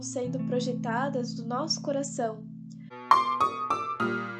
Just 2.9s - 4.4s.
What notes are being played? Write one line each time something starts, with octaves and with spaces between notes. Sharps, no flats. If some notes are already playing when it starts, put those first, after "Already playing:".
Already playing: B2
C6 D6
C#6 D#6
D6 E6
A#2 G3 D#6 F6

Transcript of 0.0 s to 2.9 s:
sendo projetadas do nosso coração.